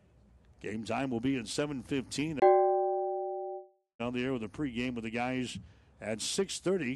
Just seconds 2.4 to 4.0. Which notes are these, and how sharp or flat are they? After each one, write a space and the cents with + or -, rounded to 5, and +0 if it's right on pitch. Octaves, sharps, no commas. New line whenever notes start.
F#4 +0 D5 +0 G5 +0